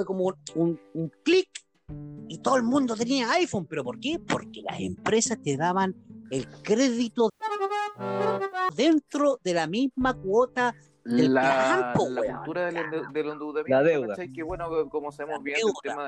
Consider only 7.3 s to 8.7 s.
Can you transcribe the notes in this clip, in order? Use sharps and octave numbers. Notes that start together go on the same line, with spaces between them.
A4
G#4
G4
G#4
B2 G3
G#4
A4
G4
F#4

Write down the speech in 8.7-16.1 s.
dentro de la misma cuota del la, campo, la cultura del, del endeudamiento, la deuda. Que bueno, como sabemos bien, el tema